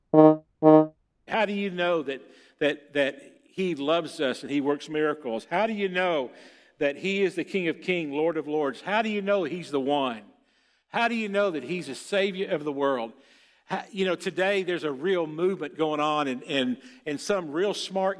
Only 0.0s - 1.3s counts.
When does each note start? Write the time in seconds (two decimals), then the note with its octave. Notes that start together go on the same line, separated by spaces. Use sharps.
0.14 D#3
0.63 D#3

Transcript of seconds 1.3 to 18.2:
How do you know that, that, that He loves us and He works miracles? How do you know that He is the King of Kings, Lord of Lords? How do you know He's the one? How do you know that He's the Savior of the world? You know, today there's a real movement going on, and, and, and some real smart